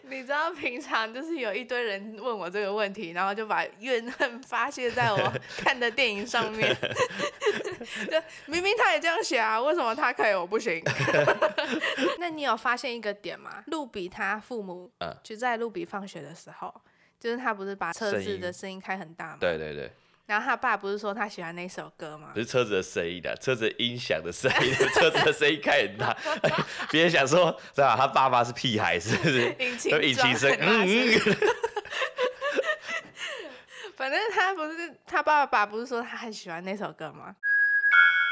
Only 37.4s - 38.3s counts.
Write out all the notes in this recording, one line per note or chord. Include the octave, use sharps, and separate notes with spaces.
G#6
F6 F#6 C#7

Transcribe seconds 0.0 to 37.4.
你知道，平常就是有一堆人问我这个问题，然后就把怨恨发泄在我看的电影上面。就明明他也这样写啊，为什么他可以我不行？那你有发现一个点吗？露比他父母，就在露比放学的时候，就是他不是把车子的声音开很大吗？对对对。然后他爸不是说他喜欢那首歌吗？不是车子的声音的，车子音响的声音， 车子的声音开很大。别人想说，是吧？他爸爸是屁孩，是不是？引擎引擎声。反正他不是他爸爸不是说他很喜欢那首歌吗？